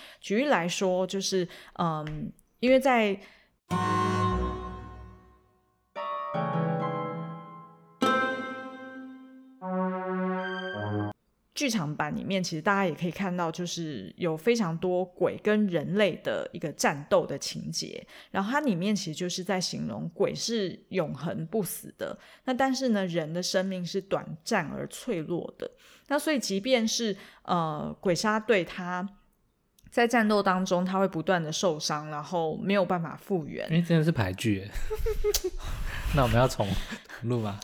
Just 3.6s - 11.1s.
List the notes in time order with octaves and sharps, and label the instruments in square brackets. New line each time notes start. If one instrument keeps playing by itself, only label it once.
[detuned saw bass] G#2 [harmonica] D#3 F#4 [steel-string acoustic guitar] F#3 [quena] C6
[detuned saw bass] B1
[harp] D5 E5 A#5 C#6 D#6
A2 C#3 E3 C#5 G5
G#2 E3
E4 C6
[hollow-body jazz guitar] C4 C5
[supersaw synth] F#3
F#3
G6
G#2